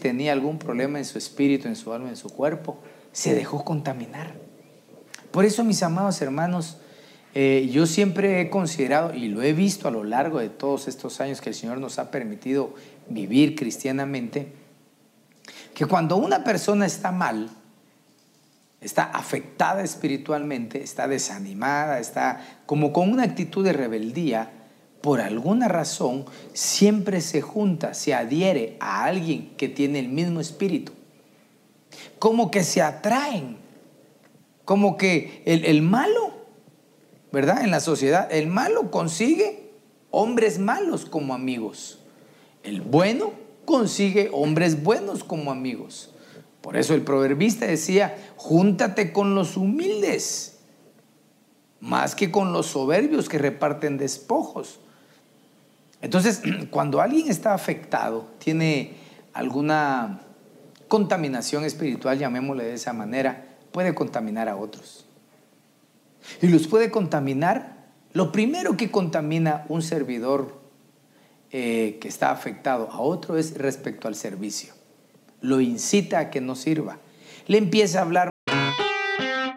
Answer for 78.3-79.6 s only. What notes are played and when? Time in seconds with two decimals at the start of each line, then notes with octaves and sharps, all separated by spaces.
78.48 A#2 C#3 B4
78.79 G4 G#4
79.20 C4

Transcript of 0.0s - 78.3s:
tenía algún problema en su espíritu, en su alma, en su cuerpo. Se dejó contaminar. Por eso, mis amados hermanos, eh, yo siempre he considerado, y lo he visto a lo largo de todos estos años que el Señor nos ha permitido vivir cristianamente, que cuando una persona está mal, está afectada espiritualmente, está desanimada, está como con una actitud de rebeldía, por alguna razón siempre se junta, se adhiere a alguien que tiene el mismo espíritu. Como que se atraen, como que el, el malo, ¿verdad? En la sociedad, el malo consigue hombres malos como amigos. El bueno consigue hombres buenos como amigos. Por eso el proverbista decía, júntate con los humildes, más que con los soberbios que reparten despojos. Entonces, cuando alguien está afectado, tiene alguna contaminación espiritual, llamémosle de esa manera, puede contaminar a otros. Y los puede contaminar. Lo primero que contamina un servidor eh, que está afectado a otro es respecto al servicio. Lo incita a que no sirva. Le empieza a hablar